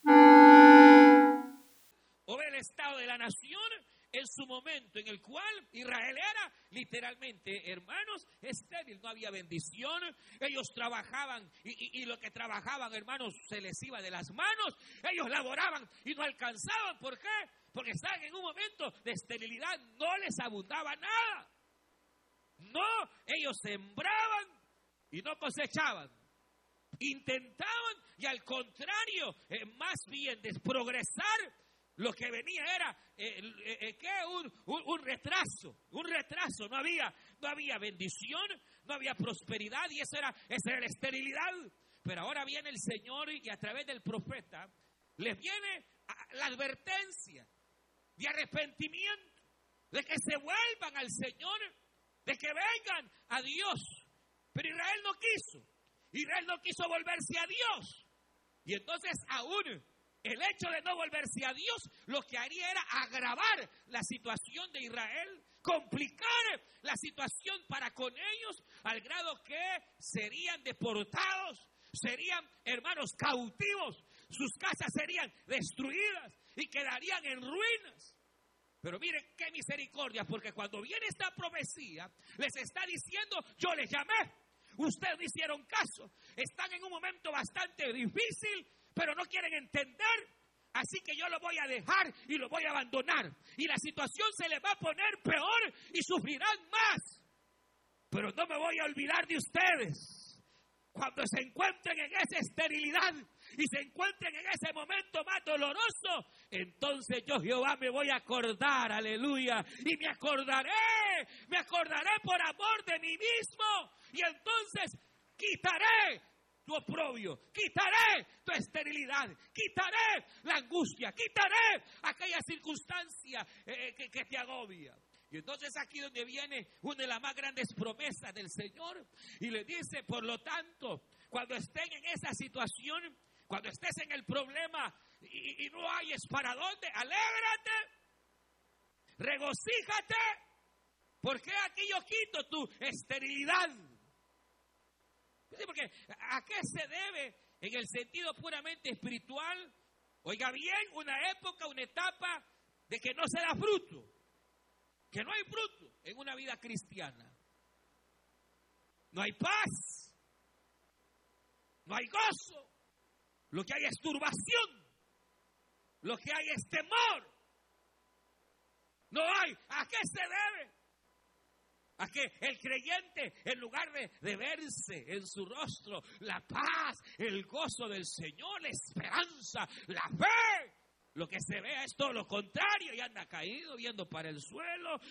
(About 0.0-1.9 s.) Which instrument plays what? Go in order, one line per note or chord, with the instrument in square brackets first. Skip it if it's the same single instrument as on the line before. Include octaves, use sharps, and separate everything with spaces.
[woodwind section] B3 C#4 D4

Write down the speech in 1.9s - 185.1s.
o del estado de la nación, en su momento en el cual Israel era literalmente, hermanos, estéril, no había bendición, ellos trabajaban y, y, lo que trabajaban, hermanos, se les iba de las manos, ellos laboraban y no alcanzaban, ¿por qué? Porque estaban en un momento de esterilidad, no les abundaba nada. No, ellos sembraban y no cosechaban. Intentaban y al contrario, eh, más bien desprogresar, lo que venía era eh, eh, Un, un, retraso, un retraso, no había, no había bendición, no había prosperidad y eso era, esa era la esterilidad. Pero ahora viene el Señor y a través del profeta les viene la advertencia de arrepentimiento, de que se vuelvan al Señor, de que vengan a Dios pero Israel no quiso. Israel no quiso volverse a Dios. Y entonces aún el hecho de no volverse a Dios lo que haría era agravar la situación de Israel, complicar la situación para con ellos al grado que serían deportados, serían hermanos cautivos, sus casas serían destruidas y quedarían en ruinas. Pero miren qué misericordia, porque cuando viene esta profecía, les está diciendo, yo les llamé, Ustedes no hicieron caso. Están en un momento bastante difícil, pero no quieren entender. Así que yo lo voy a dejar y lo voy a abandonar. Y la situación se les va a poner peor y sufrirán más. Pero no me voy a olvidar de ustedes. cuando se encuentren en esa esterilidad y se encuentren en ese momento más doloroso, entonces yo Jehová me voy a acordar, aleluya, y me acordaré, me acordaré por amor de mí mismo, y entonces quitaré tu oprobio, quitaré tu esterilidad, quitaré la angustia, quitaré aquella circunstancia eh, que, que te agobia. Y entonces aquí donde viene una de las más grandes promesas del Señor y le dice, por lo tanto, cuando estén en esa situación, cuando estés en el problema y, no hayes para dónde, alégrate, regocíjate, porque aquí yo quito tu esterilidad. Porque ¿a qué se debe en el sentido puramente espiritual? Oiga bien, una época, una etapa de que no se da fruto que no hay fruto en una vida cristiana. No hay paz, no hay gozo, lo que hay es turbación, lo que hay es temor. No hay. ¿A qué se debe? A que el creyente, en lugar de, verse en su rostro la paz, el gozo del Señor, la esperanza, la fe, lo que se vea es todo lo contrario y anda caído, viendo para el suelo.